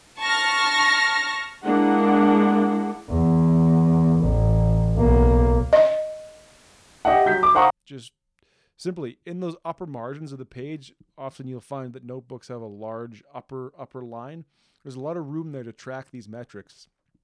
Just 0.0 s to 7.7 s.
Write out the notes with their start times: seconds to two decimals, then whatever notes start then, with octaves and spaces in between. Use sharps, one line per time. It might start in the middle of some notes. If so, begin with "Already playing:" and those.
0.20 A5 C#6 F6 A#6
1.64 G#3 A#3 D4 E4 G#4 F#5
3.10 E2
4.19 A1
4.96 B1 A#3
5.73 D#5
7.05 G4 D#5 E5 F#5
7.26 F#3 G6 B6
7.43 D6
7.55 C5 F5 F#5 A#5 C#6 D#6